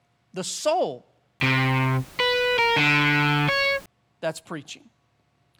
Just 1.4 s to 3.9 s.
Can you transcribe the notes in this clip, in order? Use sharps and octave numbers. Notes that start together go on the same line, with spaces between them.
C3
B4
A#4
D3
C#5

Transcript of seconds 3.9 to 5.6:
that's preaching.